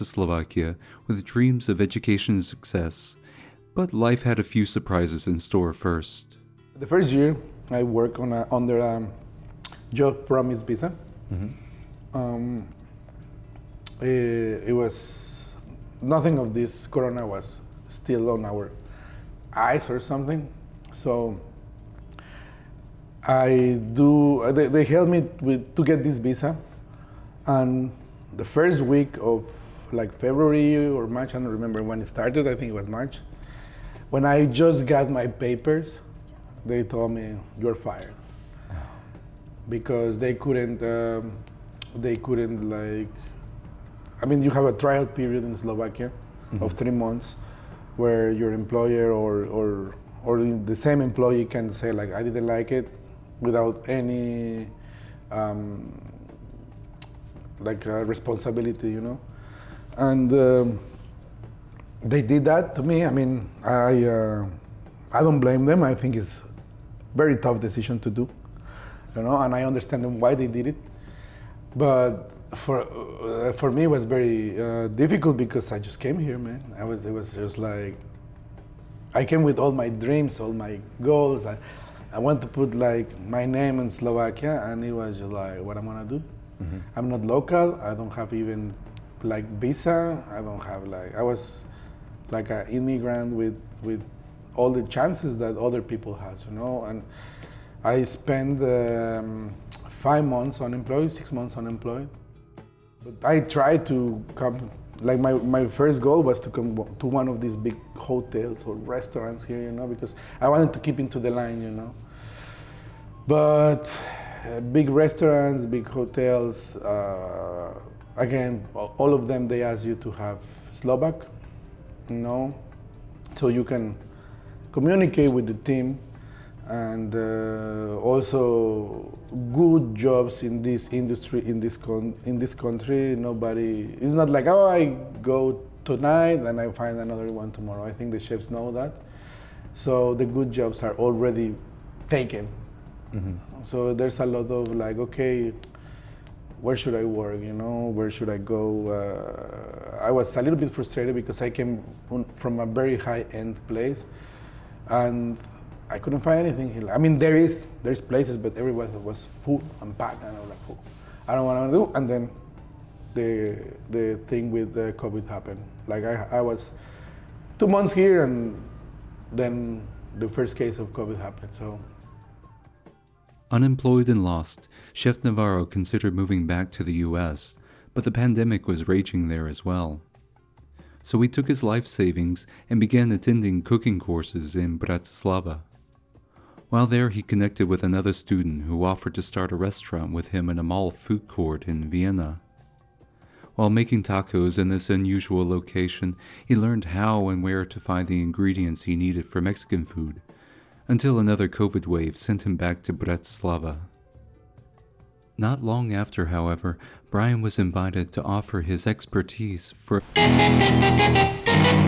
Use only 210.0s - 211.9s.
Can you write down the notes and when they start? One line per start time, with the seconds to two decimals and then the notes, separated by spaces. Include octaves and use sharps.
210.17 E2 B2 G#4
210.39 G#4
210.61 G4
210.82 G4
210.99 G#4
211.15 G4
211.47 G2 D#3 A#4
211.64 B4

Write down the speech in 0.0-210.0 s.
Slovakia with dreams of education and success, but life had a few surprises in store first. The first year, I worked on a, under a job promise visa. Mm-hmm. Um, it, eh, it was nothing of this corona was still on our eyes or something so I do. They, they helped me with to get this visa, and the first week of like February or March, I don't remember when it started. I think it was March. When I just got my papers, they told me you're fired because they couldn't. Um, they couldn't like. I mean, you have a trial period in Slovakia mm-hmm. of three months, where your employer or or or the same employee can say like I didn't like it without any um, like uh, responsibility, you know, and um, they did that to me. I mean, I uh, I don't blame them. I think it's very tough decision to do, you know, and I understand why they did it, but for uh, for me it was very uh, difficult because I just came here, man. I was it was just like I came with all my dreams, all my goals. I, I want to put like my name in Slovakia, and it was just like, what I'm gonna do? Mm-hmm. I'm not local. I don't have even like visa. I don't have like I was like an immigrant with with all the chances that other people has, you know. And I spent um, five months unemployed, six months unemployed. But I tried to come like my, my first goal was to come to one of these big hotels or restaurants here, you know, because I wanted to keep into the line, you know. But uh, big restaurants, big hotels. Uh, again, all of them they ask you to have Slovak, you know, so you can communicate with the team, and uh, also good jobs in this industry in this con- in this country. Nobody. It's not like oh I go tonight and I find another one tomorrow. I think the chefs know that. So the good jobs are already taken. Mm-hmm. So there's a lot of like, okay, where should I work? You know, where should I go? Uh, I was a little bit frustrated because I came from a very high-end place, and I couldn't find anything here. I mean, there is there's places, but everyone was full and packed, and I was like, oh, I don't want to do. And then the the thing with the COVID happened. Like I, I was two months here, and then the first case of COVID happened. So. Unemployed and lost, Chef Navarro considered moving back to the US, but the pandemic was raging there as well. So he took his life savings and began attending cooking courses in Bratislava. While there, he connected with another student who offered to start a restaurant with him in a mall food court in Vienna. While making tacos in this unusual location, he learned how and where to find the ingredients he needed for Mexican food, until another COVID wave sent him back to Bratislava. Not long after, however, Brian was invited to offer his expertise for